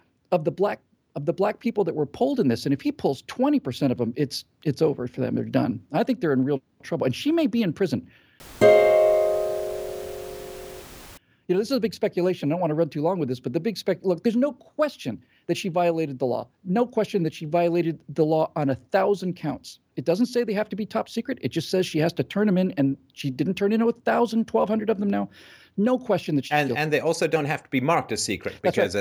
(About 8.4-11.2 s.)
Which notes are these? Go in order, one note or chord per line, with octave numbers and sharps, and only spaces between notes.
F#4 G#4 C5 C#5 D#5 F5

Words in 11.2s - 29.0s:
You know, this is a big speculation. I don't want to run too long with this, but the big spec look, there's no question that she violated the law. No question that she violated the law on a thousand counts. It doesn't say they have to be top secret. It just says she has to turn them in, and she didn't turn in a thousand, twelve hundred of them now. No question that she. And, and they also don't have to be marked as secret because right.